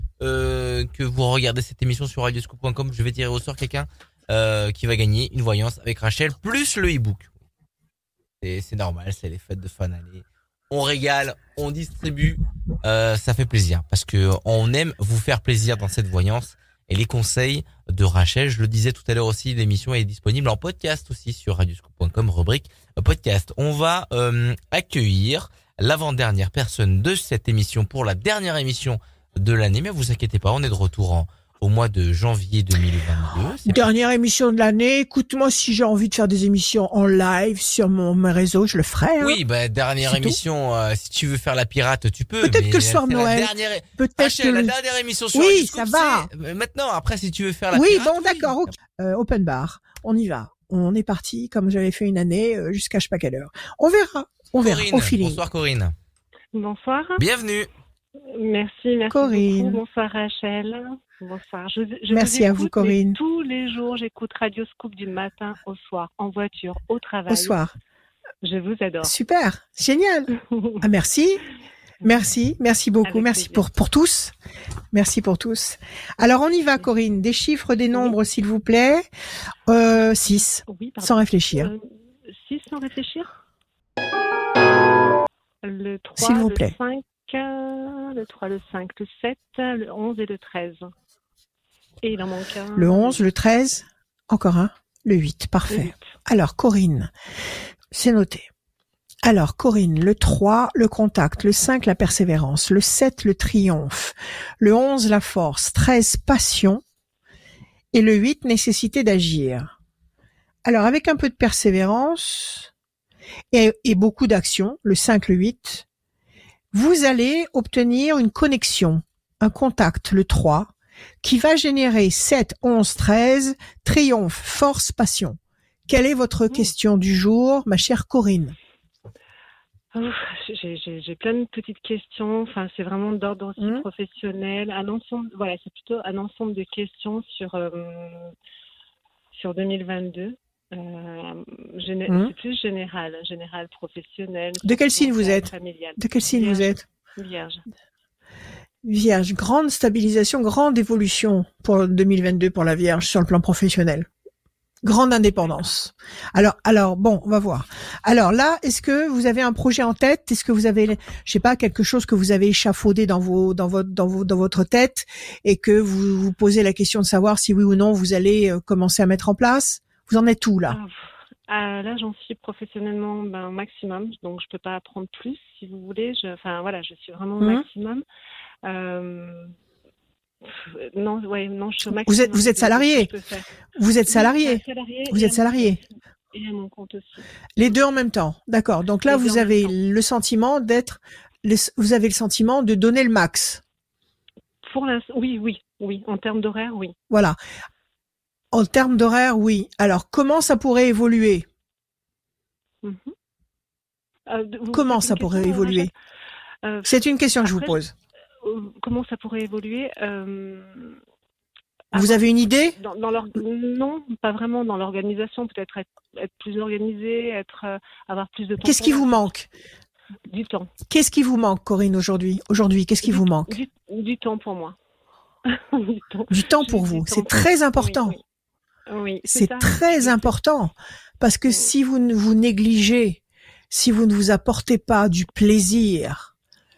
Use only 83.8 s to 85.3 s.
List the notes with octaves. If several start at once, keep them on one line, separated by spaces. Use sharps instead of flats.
G#5
G4 G#4
A#4
G#2 B2 A3 G#5
F4 B4
D4 F4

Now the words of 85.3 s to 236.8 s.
Le 3, S'il vous le plaît. 5, euh, le 3, le 5, le 7, le 11 et le 13. Et il en manque un. Le 11, le 13. Encore un. Le 8. Le Parfait. 8. Alors, Corinne, c'est noté. Alors, Corinne, le 3, le contact, le 5, la persévérance, le 7, le triomphe, le 11, la force, 13, passion, et le 8, nécessité d'agir. Alors, avec un peu de persévérance et, et beaucoup d'action, le 5, le 8, vous allez obtenir une connexion, un contact, le 3, qui va générer 7, 11, 13, triomphe, force, passion. Quelle est votre question du jour, ma chère Corinne? Ouf, J'ai plein de petites questions. Enfin, c'est vraiment d'ordre aussi Mhm. professionnel. Un ensemble, voilà, c'est plutôt un ensemble de questions sur euh, sur 2022. Euh, géné- Mhm. C'est plus général, général professionnel. De quel signe vous êtes familial. De quel signe vous Vierge. êtes Vierge. Vierge, grande stabilisation, grande évolution pour 2022 pour la Vierge sur le plan professionnel. Grande indépendance. Alors, alors bon, on va voir. Alors là, est-ce que vous avez un projet en tête? Est-ce que vous avez, je sais pas, quelque chose que vous avez échafaudé dans vos, dans votre, dans vos, dans votre tête et que vous vous posez la question de savoir si oui ou non vous allez euh, commencer à mettre en place? Vous en êtes où là? Ah. Ah, là, j'en suis professionnellement ben, au maximum, donc je peux pas apprendre plus, si vous voulez. Je, enfin, voilà, je suis vraiment au Mhm. maximum. Euh, non, ouais, non, je suis au maximum. Vous êtes- vous êtes salarié. Vous êtes salarié Vous êtes salarié. Et à mon compte aussi. Les deux en même temps, d'accord. Donc là, Les vous avez le sentiment d'être, vous avez le sentiment de donner le max. Pour l'instant, oui, oui, oui. En termes d'horaire, oui. Voilà. En termes d'horaire, oui. Alors, comment ça pourrait évoluer? Mhm. Euh, Comment ça pourrait question, évoluer? Euh, C'est une question que je vous pose. euh, Comment ça pourrait évoluer euh, Vous avez une idée? Dans, dans l'or- non, pas vraiment dans l'organisation, peut-être être, être plus organisé, être euh, avoir plus de temps. Qu'est-ce qui vous manque? Du temps. Qu'est-ce qui vous manque, Corinne, aujourd'hui? Aujourd'hui, qu'est-ce qui Du- vous manque? du, du temps pour moi. du temps. Du temps J'ai pour vous. C'est très important. Oui, oui. Oui, C'est très important parce que si vous ne vous négligez, si vous ne vous apportez pas du plaisir